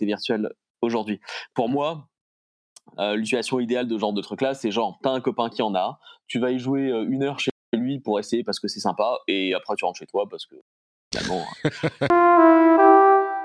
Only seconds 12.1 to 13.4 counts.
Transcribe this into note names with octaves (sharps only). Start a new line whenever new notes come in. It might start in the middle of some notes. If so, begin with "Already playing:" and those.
Already playing: F4
E4
G4